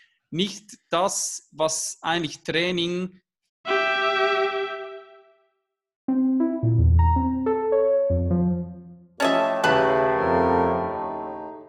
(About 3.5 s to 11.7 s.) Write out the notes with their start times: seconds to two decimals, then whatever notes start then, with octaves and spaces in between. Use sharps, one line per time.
3.67 G4 E5
6.08 C4
6.40 E4
6.63 A#2
6.78 E2
6.99 A#5
7.16 C4
7.46 A4
7.72 C#5
8.10 F2
8.30 F3
9.20 A2 F3 C#4 G4 D#5 E5 A5
9.64 D#2 C#3 E4 B4 A5 B5
10.13 F2 F3 A#4
10.81 D#4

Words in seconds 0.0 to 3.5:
nicht das, was eigentlich Training